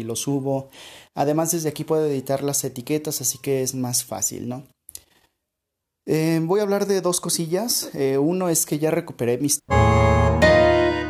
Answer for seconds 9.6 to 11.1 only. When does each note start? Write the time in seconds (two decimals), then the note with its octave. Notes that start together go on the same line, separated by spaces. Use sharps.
9.71 D#2 A2 G#4 C#5 C6
10.42 D#4 F4 B4 D#5 F5 A#5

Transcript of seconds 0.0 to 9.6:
lo subo. Además desde aquí puedo editar las etiquetas, así que es más fácil, ¿no? Eh, voy a hablar de dos cosillas. Eh, uno es que ya recuperé mis